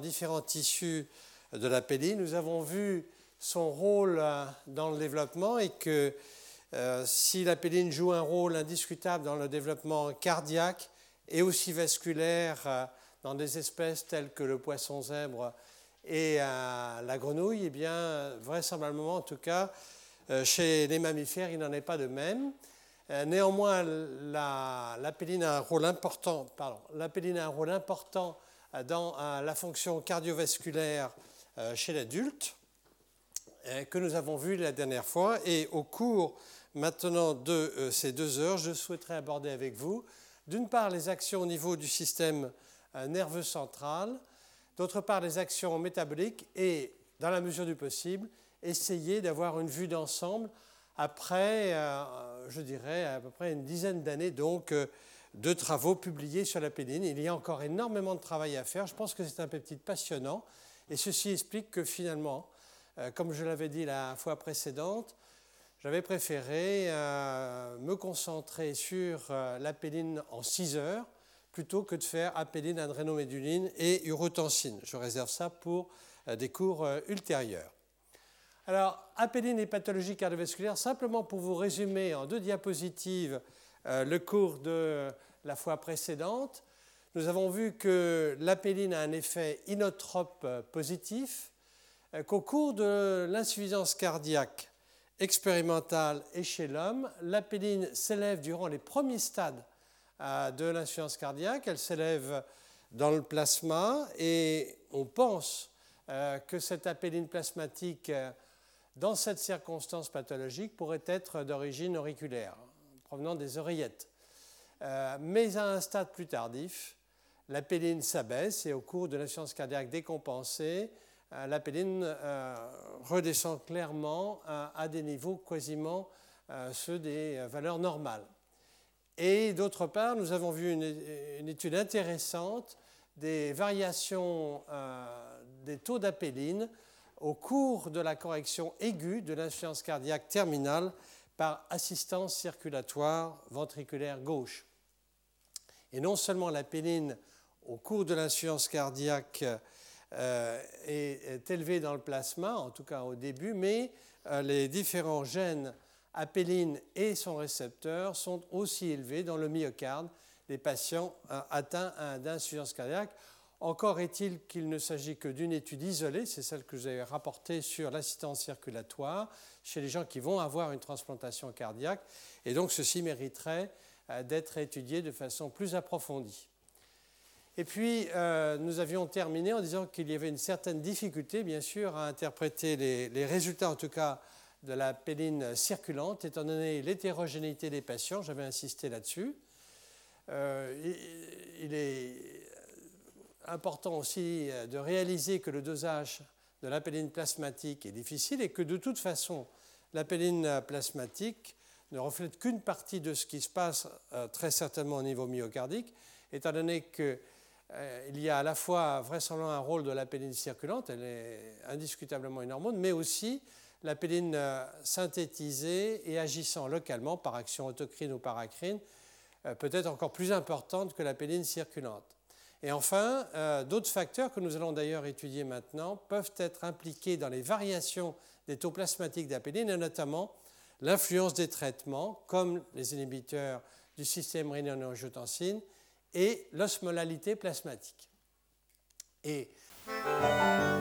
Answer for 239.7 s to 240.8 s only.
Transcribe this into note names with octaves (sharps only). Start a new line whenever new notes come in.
A3 C4
D3 G4 G#4 C5 E6
E1 D5 D#5 F#5 B5
G3 F5 A5
G1 F#4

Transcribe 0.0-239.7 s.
différents tissus de l'apéline. Nous avons vu son rôle dans le développement et que si l'apéline joue un rôle indiscutable dans le développement cardiaque et aussi vasculaire dans des espèces telles que le poisson zèbre et la grenouille, eh bien, vraisemblablement, en tout cas, chez les mammifères, il n'en est pas de même. Euh, néanmoins, l'apéline a un rôle important, a un rôle important euh, dans euh, la fonction cardiovasculaire chez l'adulte, que nous avons vu la dernière fois. Et au cours maintenant de ces deux heures, je souhaiterais aborder avec vous, d'une part, les actions au niveau du système nerveux central, d'autre part, les actions métaboliques et, dans la mesure du possible, essayer d'avoir une vue d'ensemble après, euh, je dirais, à peu près une dizaine d'années donc euh, de travaux publiés sur la pédine. Il y a encore énormément de travail à faire. Je pense que c'est un peptide passionnant. Et ceci explique que finalement, euh, comme je l'avais dit la fois précédente, j'avais préféré me concentrer sur la pédine en 6 heures plutôt que de faire apéline, adrénoméduline et urotensine. Je réserve ça pour des cours ultérieurs. Alors, apéline et pathologie cardiovasculaire, simplement pour vous résumer en deux diapositives euh, le cours de la fois précédente, nous avons vu que l'apéline a un effet inotrope euh, positif, euh, qu'au cours de l'insuffisance cardiaque expérimentale et chez l'homme, l'apéline s'élève durant les premiers stades de l'insuffisance cardiaque, elle s'élève dans le plasma et on pense que cette apéline plasmatique dans cette circonstance pathologique pourrait être d'origine auriculaire, provenant des oreillettes. Euh, mais à un stade plus tardif, la péline s'abaisse et au cours de l'insuffisance cardiaque décompensée, euh, euh, redescend clairement à, des niveaux quasiment ceux des valeurs normales. Et d'autre part, nous avons vu une étude intéressante des variations des taux d'apéline au cours de la correction aiguë de l'insuffisance cardiaque terminale par assistance circulatoire ventriculaire gauche. Et non seulement la au cours de l'insuffisance cardiaque euh, est, élevée dans le plasma, en tout cas au début, mais euh, les différents gènes apéline et son récepteur sont aussi élevés dans le myocarde des patients euh, atteints d'insuffisance cardiaque. Encore est-il qu'il ne s'agit que d'une étude isolée, c'est celle que j'ai rapportée sur l'assistance circulatoire chez les gens qui vont avoir une transplantation cardiaque, et donc ceci mériterait euh, d'être étudié de façon plus approfondie. Et puis, euh, nous avions terminé en disant qu'il y avait une certaine difficulté, bien sûr, à interpréter les, résultats, en tout cas, de la péline circulante, étant donné l'hétérogénéité des patients, j'avais insisté là-dessus. Euh, il est important aussi euh, de réaliser que le dosage de l'apéline plasmatique est difficile et que de toute façon, l'apéline plasmatique ne reflète qu'une partie de ce qui se passe euh, très certainement au niveau myocardique, étant donné qu'il euh, y a à la fois vraisemblablement un rôle de l'apéline circulante, elle est indiscutablement une hormone, mais aussi l'apéline synthétisée et agissant localement par action autocrine ou paracrine, peut-être encore plus importante que l'apéline circulante. Et enfin, euh, d'autres facteurs que nous allons d'ailleurs étudier maintenant peuvent être impliqués dans les variations des taux plasmatiques d'apéline, et notamment l'influence des traitements, comme les inhibiteurs du système rénine-angiotensine, et l'osmolalité plasmatique. Et